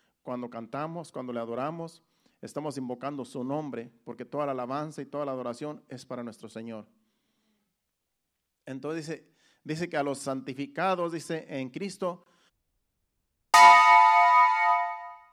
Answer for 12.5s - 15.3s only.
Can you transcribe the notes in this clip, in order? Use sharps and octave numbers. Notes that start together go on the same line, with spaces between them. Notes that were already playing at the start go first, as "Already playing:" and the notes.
F5 A5 B5 D#6 A#6 C#7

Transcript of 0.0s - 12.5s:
cuando cantamos, cuando le adoramos, estamos invocando su nombre, porque toda la alabanza y toda la adoración es para nuestro Señor. Entonces dice, dice que a los santificados, dice en Cristo,